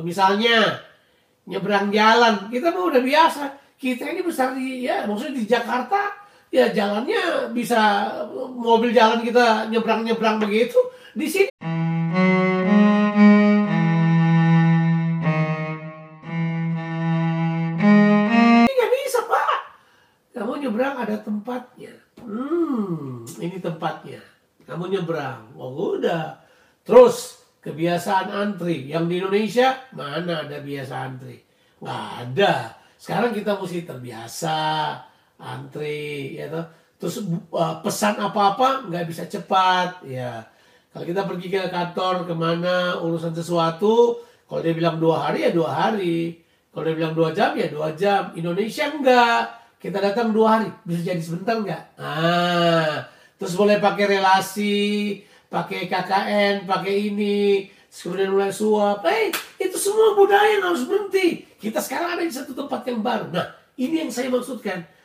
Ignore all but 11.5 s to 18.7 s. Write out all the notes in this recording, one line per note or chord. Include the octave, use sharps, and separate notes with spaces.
E3
F#3
G#3
G#3
E3
D#3
E3
E3
G#3
A#3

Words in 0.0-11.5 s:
Misalnya nyebrang jalan, kita mau udah biasa. Kita ini besar di ya maksudnya di Jakarta ya jalannya bisa mobil jalan kita nyebrang-nyebrang begitu. Di sini